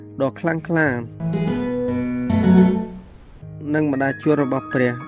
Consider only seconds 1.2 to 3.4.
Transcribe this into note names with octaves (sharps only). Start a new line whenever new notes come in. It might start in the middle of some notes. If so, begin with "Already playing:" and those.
Already playing: A2 E3
G#3 G#4
B2 B3 B4
B2
B2 A3 A4
F#3 F#4
A3 A4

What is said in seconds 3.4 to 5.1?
និងម្ដាជួនរបស់ព្រះ